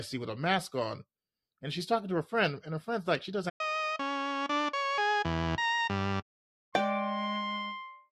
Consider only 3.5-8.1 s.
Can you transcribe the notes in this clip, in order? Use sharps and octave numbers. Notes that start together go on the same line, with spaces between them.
D#5
C#4
D4
C#5
G#4
E2
A#5
G2
G#3 D5 G5 C6